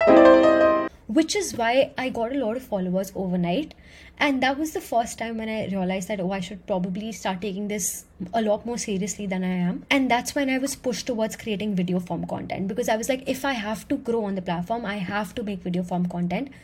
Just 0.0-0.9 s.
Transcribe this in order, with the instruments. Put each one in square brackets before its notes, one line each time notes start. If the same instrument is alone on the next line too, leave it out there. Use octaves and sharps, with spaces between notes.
[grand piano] E5
[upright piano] G#3 C4 E4 G#4 [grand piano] D#5
[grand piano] D5
C5
D5
D#5
D#5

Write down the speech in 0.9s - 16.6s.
which is why I got a lot of followers overnight. And that was the first time when I realized that, oh, I should probably start taking this a lot more seriously than I am. And that's when I was pushed towards creating video form content because I was like, if I have to grow on the platform, I have to make video form content.